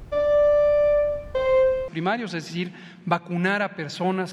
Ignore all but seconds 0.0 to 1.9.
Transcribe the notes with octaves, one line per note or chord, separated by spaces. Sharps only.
D5
C5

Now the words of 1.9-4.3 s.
primarios, es decir, vacunar a personas